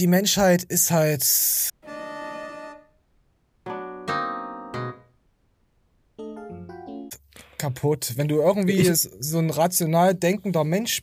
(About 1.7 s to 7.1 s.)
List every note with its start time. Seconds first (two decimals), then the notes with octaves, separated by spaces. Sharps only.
1.87 D4 D#5 A5
3.66 F#3 B3 D4
4.08 A#3 C4 D#4
4.74 B2 G#3
6.19 A3 D4 A4 D#5
6.36 G#4 F5 A5
6.50 F#2 F3
6.69 F4 F#4 F#5 G5 B5
6.86 A3 C#4 F4